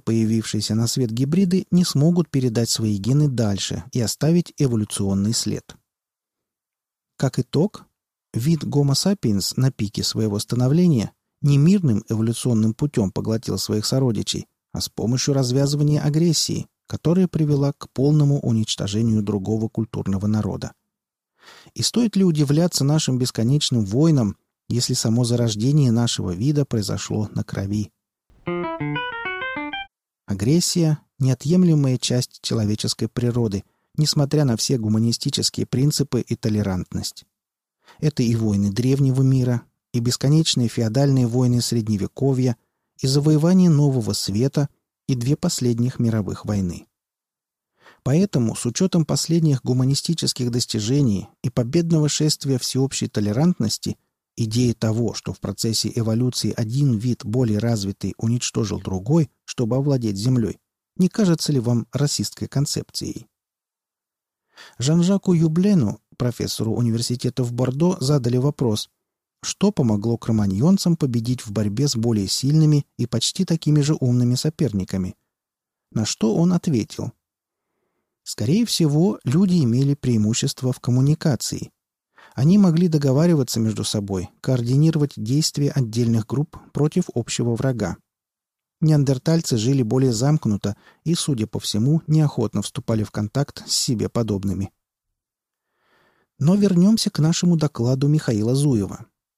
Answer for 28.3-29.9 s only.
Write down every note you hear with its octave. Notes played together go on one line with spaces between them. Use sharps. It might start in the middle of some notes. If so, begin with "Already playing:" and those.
F3
E4
D3
B4
A#4
F#4
C5
D4
G5